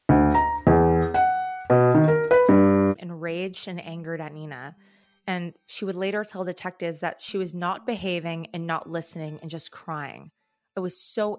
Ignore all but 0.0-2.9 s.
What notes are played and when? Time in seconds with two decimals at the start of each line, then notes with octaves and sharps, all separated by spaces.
0.09 D2
0.34 A#5
0.67 E2
1.14 F#5
1.70 B2
1.94 D#3
2.08 A#4
2.31 B4
2.49 G2